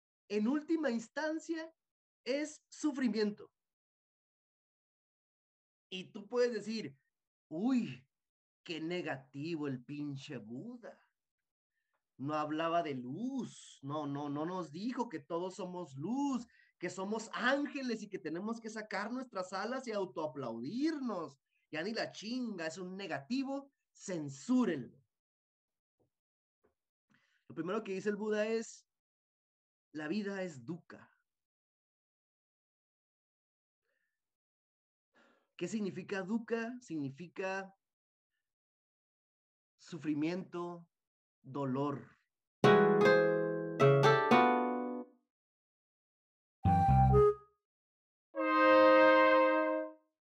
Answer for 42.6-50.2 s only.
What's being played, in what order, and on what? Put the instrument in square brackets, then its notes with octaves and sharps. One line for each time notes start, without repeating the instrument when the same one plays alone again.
[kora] E3 G3 G#3 F#4
G#4 C5
C#3 E5
D4 G4 A4
B3 F4 F#4
[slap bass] F#2 E3 [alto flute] G5
[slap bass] C2 G3
[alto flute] G#4
[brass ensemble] D#4 C5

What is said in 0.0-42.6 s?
en última instancia es sufrimiento? Y tú puedes decir, uy, qué negativo el pinche Buda. No hablaba de luz, no, no, no nos dijo que todos somos luz, que somos ángeles y que tenemos que sacar nuestras alas y autoaplaudirnos. Ya ni la chinga, es un negativo, censúrenlo. Lo primero que dice el Buda es, la vida es duca. ¿Qué significa duca? Significa sufrimiento, dolor.